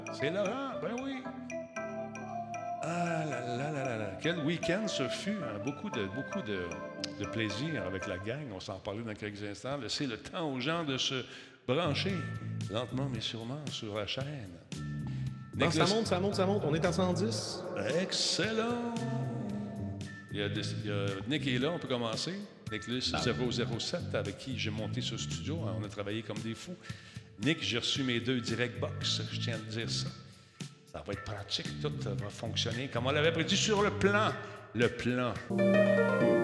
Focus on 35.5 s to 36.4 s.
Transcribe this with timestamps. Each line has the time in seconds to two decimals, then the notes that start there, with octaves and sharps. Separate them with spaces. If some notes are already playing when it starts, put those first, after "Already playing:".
Already playing: A#2 G3 A#3
35.58 D5
35.74 D#5
35.86 D5
35.97 A#4
36.09 C5
36.20 D#3 A#3 F4 G#4 D5